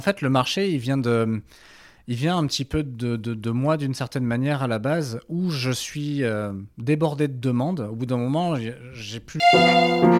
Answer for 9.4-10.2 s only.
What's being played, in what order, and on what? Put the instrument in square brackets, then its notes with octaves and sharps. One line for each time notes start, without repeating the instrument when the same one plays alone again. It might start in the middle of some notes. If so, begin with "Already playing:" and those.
Already playing: [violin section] F5
[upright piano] F3 B3 F4
F3 A#3